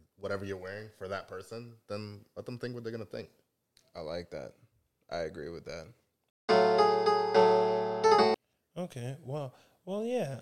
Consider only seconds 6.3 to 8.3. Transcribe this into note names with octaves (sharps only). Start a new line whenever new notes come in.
A2 F#3 A3 F4
G#4
G#4
A2 F#3 A3
A4
G#4
A2 F#4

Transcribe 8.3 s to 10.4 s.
Okay, well, well, yeah.